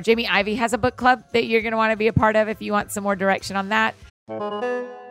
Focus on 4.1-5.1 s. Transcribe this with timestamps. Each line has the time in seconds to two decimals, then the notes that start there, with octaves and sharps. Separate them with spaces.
4.28 A2
4.39 G#3
4.50 G#3
4.61 B3